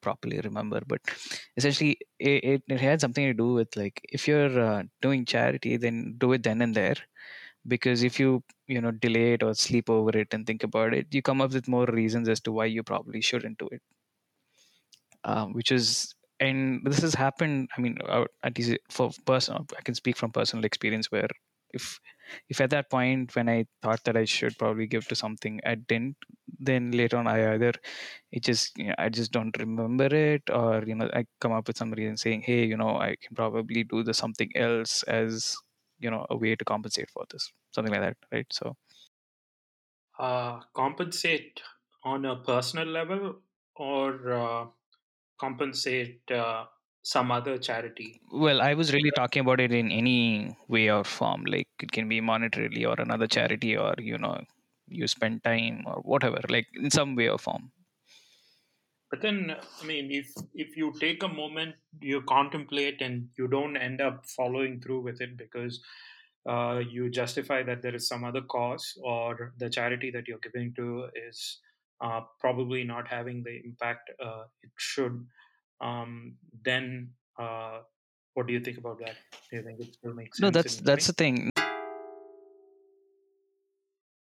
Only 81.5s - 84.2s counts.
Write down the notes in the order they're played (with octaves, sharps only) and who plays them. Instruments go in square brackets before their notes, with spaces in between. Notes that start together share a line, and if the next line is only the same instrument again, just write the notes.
[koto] E4 G4 G#4 F5 F#5